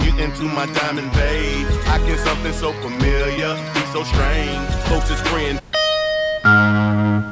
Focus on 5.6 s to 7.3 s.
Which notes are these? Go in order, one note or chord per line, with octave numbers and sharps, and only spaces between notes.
D#5
G#2 F6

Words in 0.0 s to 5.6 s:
you into my diamond babe. I can something so familiar, be so strange. Closest friend